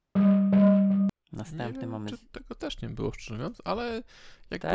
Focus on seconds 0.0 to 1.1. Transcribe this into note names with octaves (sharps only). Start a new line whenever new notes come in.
G3
G3
G3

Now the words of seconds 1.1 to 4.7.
Następny wiem, mamy. Czy tego też nie było, szczerze mówiąc, ale jak Tak?